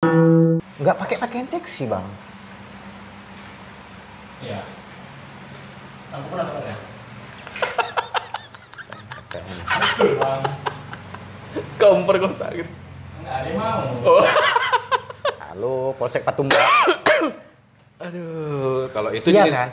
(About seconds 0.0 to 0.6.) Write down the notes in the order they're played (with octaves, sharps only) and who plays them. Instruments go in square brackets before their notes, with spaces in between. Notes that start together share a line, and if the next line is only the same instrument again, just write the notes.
[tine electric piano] E3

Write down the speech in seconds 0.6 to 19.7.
nggak pakai pakaian seksi, Bang. Iya. Aku pernah ya. Bang. Kau memperkosa gitu. Enggak ada mau. Oh. Halo, Polsek Patumba. Aduh, kalau itu Iya jenis, kan?